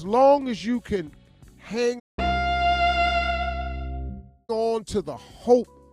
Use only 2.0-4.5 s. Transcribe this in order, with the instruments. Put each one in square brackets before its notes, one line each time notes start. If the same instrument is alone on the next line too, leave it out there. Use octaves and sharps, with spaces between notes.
[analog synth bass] C2 [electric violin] F5